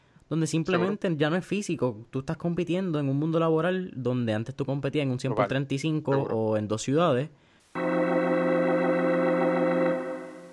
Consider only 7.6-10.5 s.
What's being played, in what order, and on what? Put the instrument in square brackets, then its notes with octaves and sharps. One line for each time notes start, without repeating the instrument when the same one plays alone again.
[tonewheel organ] F3 C4 D#4 F#4 E5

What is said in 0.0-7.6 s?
Donde simplemente ya no es físico. Tú estás compitiendo en un mundo laboral donde antes tú competías en un 100 por Global. 35 Seguro. o en dos ciudades.